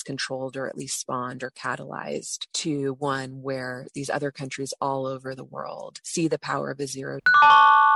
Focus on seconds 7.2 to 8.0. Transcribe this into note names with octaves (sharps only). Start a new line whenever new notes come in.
F#6
D6
A5
C#6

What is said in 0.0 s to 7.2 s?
controlled or at least spawned or catalyzed to one where these other countries all over the world see the power of a zero